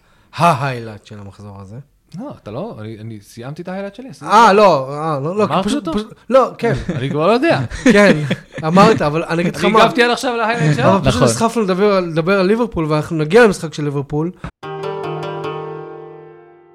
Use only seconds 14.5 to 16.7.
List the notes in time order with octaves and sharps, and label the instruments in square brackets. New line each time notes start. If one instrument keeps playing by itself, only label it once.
[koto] D#3 [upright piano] G4
[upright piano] G4
[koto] G3 [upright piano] A4
[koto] D#3 [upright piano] F4
[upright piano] F4
[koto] G3 [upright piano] G4
[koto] D#3 [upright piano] A4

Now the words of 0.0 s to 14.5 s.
ה-highlight של המחזור הזה. לא, אתה לא, אני- אני סיימתי את ה-highlight שלי. אה, לא, אה, לא, לא, אמרתי פשוט, אותו? פשוט, לא, כן, אני כבר לא יודע. כן, אמרת, אבל אני אגיד לך מה, הגבתי עד עכשיו ל-highlight שלו. אבל פשוט נכון. נסחפנו לדבר על- על ליברפול, ואנחנו נגיע למשחק של ליברפול,